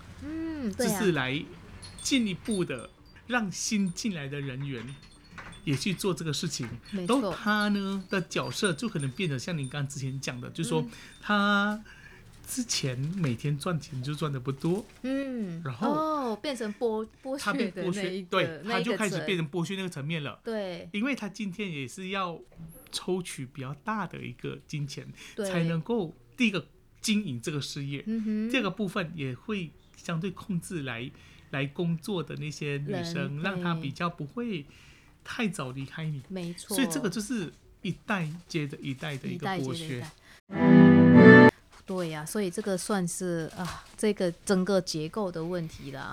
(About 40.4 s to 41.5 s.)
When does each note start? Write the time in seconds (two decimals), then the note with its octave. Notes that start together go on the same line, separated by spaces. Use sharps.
40.52 G2 E3 G3 B3
41.13 B2 F#3 A3 D4 A4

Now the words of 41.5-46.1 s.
对呀、所以这个算是啊，这个整个结构的问题啦。